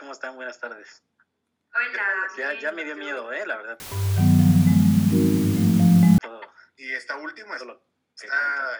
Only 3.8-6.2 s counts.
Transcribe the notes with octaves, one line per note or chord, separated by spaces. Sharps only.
G2
D#3 F#3 B3
F3
G#3 B3
G3
C4 D#4 F#4 A#4
G#2
F3 A3
F3
G#3